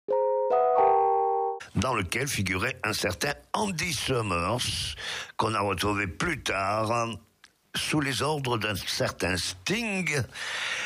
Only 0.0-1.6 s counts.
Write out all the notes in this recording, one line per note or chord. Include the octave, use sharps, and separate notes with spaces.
G#4 C5 A#5
B4 E5 F#5 D#6
G4 A#4 G5 A5 A#5 C#6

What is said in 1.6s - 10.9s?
dans lequel figurait un certain Andy Summers, qu'on a retrouvé plus tard sous les ordres d'un certain Sting